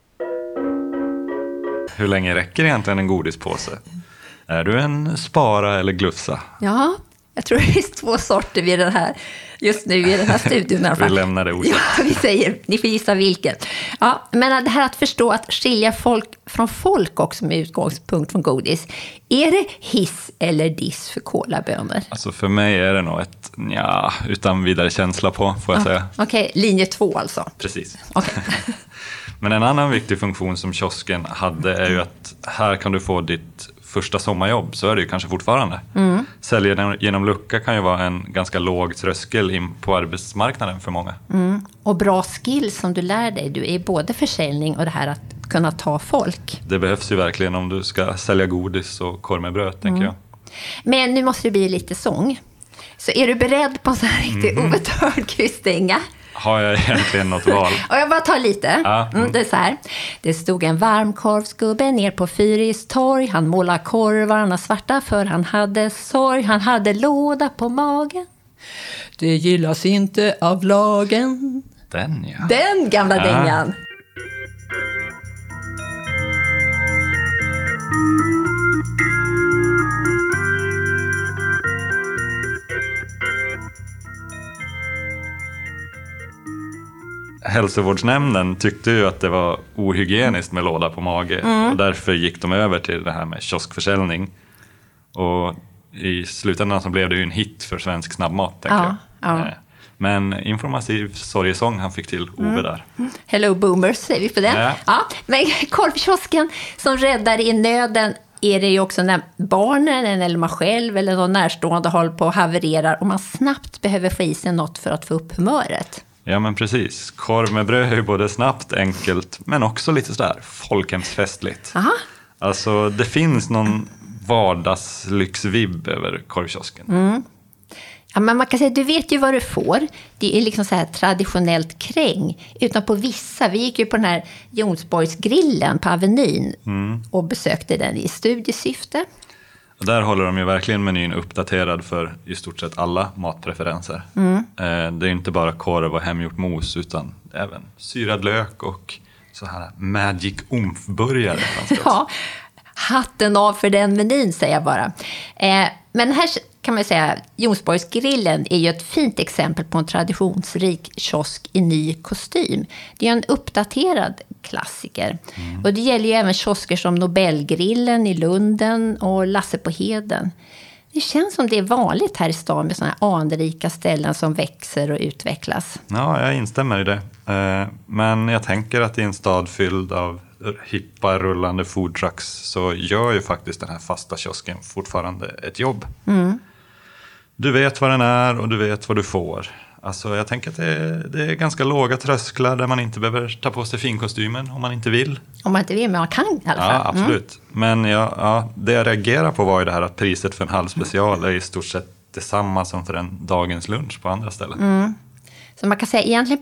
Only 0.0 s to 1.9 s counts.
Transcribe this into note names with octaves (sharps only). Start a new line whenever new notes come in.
F4 B4 D#5
C#4 F4 A#4 C#5
C#4 F4 A#4 C#5
F4 G#4 C#5
F4 G#4 C#5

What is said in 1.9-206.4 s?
hur länge räcker egentligen en godispåse? Är du en spara eller glufsa? Ja, jag tror det finns två sorter vid den här, just nu i den här studion. Vi lämnar det osagt. Ja, vi säger, ni får gissa vilken. Ja, men det här att förstå att skilja folk från folk också med utgångspunkt från godis. Är det hiss eller diss för kolabönor? Alltså för mig är det nog ett ja, utan vidare känsla på, får jag säga. Okej, linje två alltså. Precis. Okej. Men en annan viktig funktion som kiosken hade är ju att här kan du få ditt första sommarjobb, så är det ju kanske fortfarande. Mm. Sälja genom lucka kan ju vara en ganska låg tröskel in på arbetsmarknaden för många. Mm. Och bra skills som du lär dig, du är både försäljning och det här att kunna ta folk. Det behövs ju verkligen om du ska sälja godis och korv med bröd, tänker Mm. jag. Men nu måste det bli lite sång. Så är du beredd på en sån här riktig Mm. Thörnqvist-dänga? Har jag egentligen något val? Och jag bara tar lite. Ja. Mm, det är så här. Det stod en varmkorvsgubbe ner på Fyris torg. Han målade korvarna svarta för han hade sorg. Han hade låda på magen. Det gillas inte av lagen. Den ja. Den gamla Ja. dängan. Hälsovårdsnämnden tyckte ju att det var ohygieniskt med låda på mage och därför gick de över till det här med kioskförsäljning. Och i slutändan så blev det ju en hit för svensk snabbmat. Tänker Ja, jag. ja. Eh, Men informativ sorgesång han fick till Ove där. Hello boomers, säger vi på den. Ja. Ja. men korvkiosken som räddar i nöden är det ju också när barnen eller man själv eller någon närstående håller på och havererar och man snabbt behöver få i sig något för att få upp humöret. Ja men precis. Korv med bröd är ju både snabbt, enkelt men också lite sådär folkhemsfestligt. Aha. Alltså det finns någon vardagslyxvibb över korvkiosken. Ja, men man kan säga, du vet ju vad du får. Det är liksom så här traditionellt kräng. Utan på vissa, vi gick ju på den här Jonsborgsgrillen på Avenyn och besökte den i studiesyfte. Och Där håller de ju verkligen menyn uppdaterad för i stort sett alla matpreferenser. Eh, Det är inte bara korv och hemgjort mos utan även syrad lök och så här magic också. Ja, hatten av för den menyn säger jag bara. Eh, men här kan man säga, Jonsborgsgrillen är ju ett fint exempel på en traditionsrik kiosk i ny kostym. Det är en uppdaterad klassiker. Och det gäller ju även kiosker som Nobelgrillen i Lunden och Lasse på Heden. Det känns som det är vanligt här i stan med sådana här anrika ställen som växer och utvecklas. Ja, jag instämmer i det. Eh, Men jag tänker att i en stad fylld av hippa rullande foodtrucks så gör ju faktiskt den här fasta kiosken fortfarande ett jobb. Du vet vad den är och du vet vad du får. Alltså jag tänker att det är, det är ganska låga trösklar där man inte behöver ta på sig finkostymen om man inte vill. Om man inte vill, men man kan i alla fall. Ja, absolut. Men ja, ja, det jag reagerar på var ju det här att priset för en halv special är i stort sett detsamma som för en dagens lunch på andra ställen. Så man kan säga egentligen